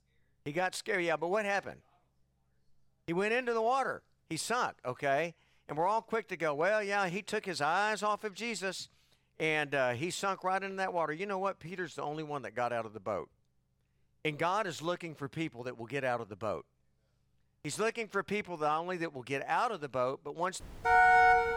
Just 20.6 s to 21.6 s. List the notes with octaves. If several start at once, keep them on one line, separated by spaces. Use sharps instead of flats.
A#4 F#5